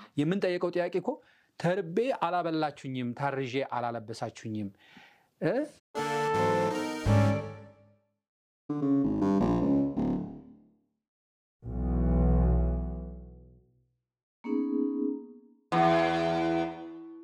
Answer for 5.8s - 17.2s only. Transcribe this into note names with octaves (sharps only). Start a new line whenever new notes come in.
D3 A#3 D4 A4
G#2 E3 F#3 B3 C5
B3 D#4 A#4
G#2 D3 D#3 G3 C#4 A4 D5
D3
C#3
G#1
G2
A#1
C#2
D1
B1 B2 E3
A#3 B3 C#4 D#4 G#4
E2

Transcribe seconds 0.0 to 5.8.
የምንጠየቀው ጥያቄ እኮ ተርቤ አላበላችሁኝም፣ ታርዤ አላለበሳችሁኝም፣ እ